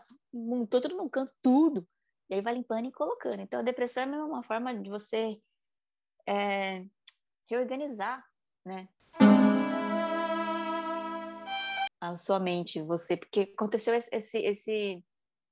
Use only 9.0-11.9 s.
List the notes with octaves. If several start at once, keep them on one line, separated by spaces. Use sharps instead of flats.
G#3 C4 D4 E4
G5